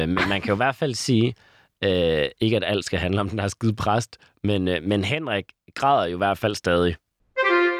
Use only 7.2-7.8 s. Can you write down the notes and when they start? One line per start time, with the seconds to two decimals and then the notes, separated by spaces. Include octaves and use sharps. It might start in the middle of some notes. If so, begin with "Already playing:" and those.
7.37 C5
7.43 G4
7.50 F4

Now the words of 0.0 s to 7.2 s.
Øh, men man kan jo i hvert fald sige, øh, ikke at alt skal handle om den her skide præst, men, øh, men Henrik græder jo i hvert fald stadig